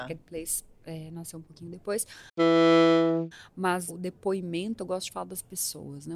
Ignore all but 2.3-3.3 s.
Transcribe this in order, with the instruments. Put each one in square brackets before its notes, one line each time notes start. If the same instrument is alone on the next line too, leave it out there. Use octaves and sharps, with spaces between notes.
[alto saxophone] E3